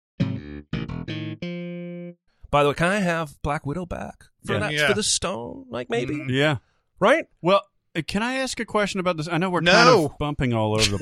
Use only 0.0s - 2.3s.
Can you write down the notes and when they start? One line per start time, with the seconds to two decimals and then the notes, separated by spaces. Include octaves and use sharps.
0.20 G#2 C3 F3 F#3
0.35 D2
0.73 A1 C3 D#3
0.88 E1
1.08 A2 D#3
1.42 F3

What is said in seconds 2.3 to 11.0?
by the way, can I have Black Widow back for Yeah. that, Yeah. for the stone? Like maybe, mm-hmm. Yeah. right? Well, can I ask a question about this? I know we're kind of bumping all over the place.